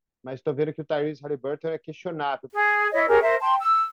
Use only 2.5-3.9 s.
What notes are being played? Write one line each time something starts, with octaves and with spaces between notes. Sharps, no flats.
G#4
E4 C#5 D#5
C#4 G4 G#4 A#4
A#4 C5 E5
G5 A5 C6
E6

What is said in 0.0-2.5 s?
Mas estou vendo que o Tyrese Halliburton é questionável.